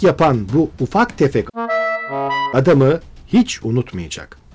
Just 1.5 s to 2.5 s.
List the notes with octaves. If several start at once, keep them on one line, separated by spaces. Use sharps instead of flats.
A#3
E5
C#3
B5